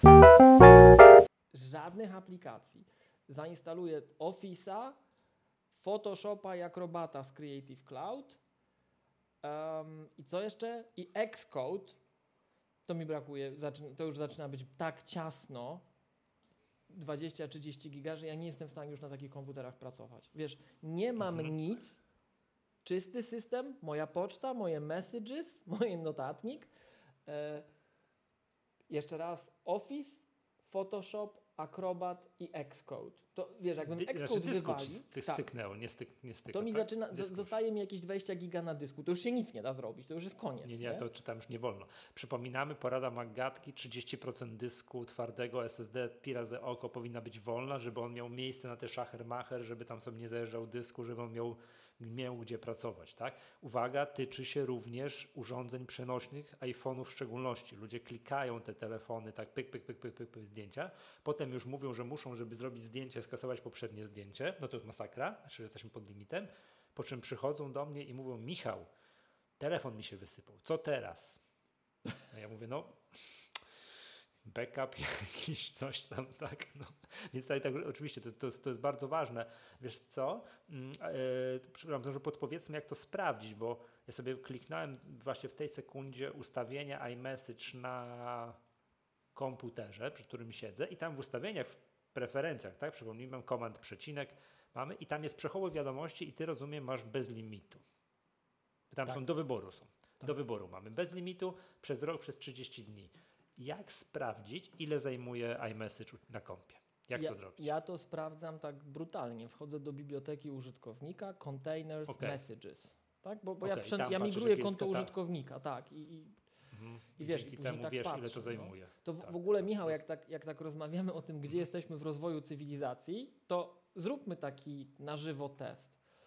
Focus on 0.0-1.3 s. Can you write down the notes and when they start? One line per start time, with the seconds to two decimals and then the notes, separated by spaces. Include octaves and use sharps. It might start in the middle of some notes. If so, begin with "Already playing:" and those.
0.03 D#2 G4 G5
0.22 B4 E5
0.40 C4
0.60 A#1 F#4 A#4 C#5 G#5 A6
0.99 G4 G#4 A#4 D5 E5 F5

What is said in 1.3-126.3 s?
żadnych aplikacji, zainstaluję Office'a, Photoshopa i Acrobata z Creative Cloud um, i co jeszcze? I Xcode, to mi brakuje, to już zaczyna być tak ciasno, 20-30 giga, że ja nie jestem w stanie już na takich komputerach pracować. Wiesz, nie mam mhm. nic, czysty system, moja poczta, moje messages, mój notatnik. E, jeszcze raz Office, Photoshop, Acrobat i Xcode. To wiesz, jakbym Xcode znaczy wywalił... Tak, styknęło, nie, styk, nie styka, To mi tak? zaczyna, zostaje mi jakieś 20 giga na dysku. To już się nic nie da zrobić, to już jest koniec. Nie, nie, nie? to czytam już nie wolno. Przypominamy, porada Magatki, 30% dysku twardego SSD pi razy oko powinna być wolna, żeby on miał miejsce na te szachermacher, żeby tam sobie nie zajeżdżał dysku, żeby on miał miał gdzie pracować. Tak? Uwaga, tyczy się również urządzeń przenośnych, iPhone'ów w szczególności. Ludzie klikają te telefony, tak pyk, pyk, pyk, pyk, pyk, pyk zdjęcia, potem już mówią, że muszą, żeby zrobić zdjęcie, skasować poprzednie zdjęcie, no to jest masakra, znaczy, że jesteśmy pod limitem, po czym przychodzą do mnie i mówią, Michał, telefon mi się wysypał, co teraz? A ja mówię, no backup jakiś, coś tam, tak. No. Więc tutaj tak, oczywiście to, to, to jest bardzo ważne. Wiesz co, yy, przepraszam, że podpowiedzmy jak to sprawdzić, bo ja sobie kliknąłem właśnie w tej sekundzie ustawienia iMessage na komputerze, przy którym siedzę i tam w ustawieniach, preferencjach, tak, przypomnijmy, mam komand przecinek, mamy i tam jest przechowuj wiadomości i ty rozumiem masz bez limitu. Tam tak. są do wyboru są. Tak. Do wyboru mamy bez limitu przez rok, przez 30 dni jak sprawdzić, ile zajmuje iMessage na kompie? Jak ja, to zrobić? Ja to sprawdzam tak brutalnie. Wchodzę do biblioteki użytkownika, containers, okay. messages. Tak? Bo, bo okay, ja, ja migruję konto użytkownika, tak. I, i, mhm. i wiesz, Dzięki i temu tak wiesz, patrzę, ile to no. zajmuje. No. To w, tak. w ogóle, Michał, jak tak, jak tak rozmawiamy o tym, gdzie jesteśmy w rozwoju cywilizacji, to zróbmy taki na żywo test